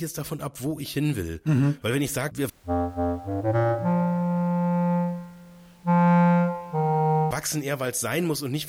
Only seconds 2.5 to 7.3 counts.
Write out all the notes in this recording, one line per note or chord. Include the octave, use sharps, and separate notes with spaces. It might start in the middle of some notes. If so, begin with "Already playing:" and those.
F2
F2
G2
A2
A#2
F3
F3
D#3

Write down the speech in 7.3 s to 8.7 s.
wachsen eher, weil es sein muss und nicht,